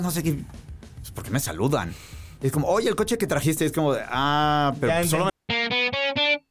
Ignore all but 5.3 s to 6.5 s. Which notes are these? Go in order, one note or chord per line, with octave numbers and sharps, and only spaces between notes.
A#3
B3
C#4
D4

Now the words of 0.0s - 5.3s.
No sé qué. Pues, ¿por qué me saludan? Es como, oye, el coche que trajiste es como de, ah, pero pues, solo me